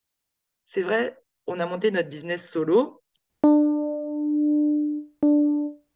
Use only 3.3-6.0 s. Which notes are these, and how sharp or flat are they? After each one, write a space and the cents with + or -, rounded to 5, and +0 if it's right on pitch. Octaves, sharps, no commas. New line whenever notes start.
D4 +25
D4 +5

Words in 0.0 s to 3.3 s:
c'est vrai, on a monté notre business solo,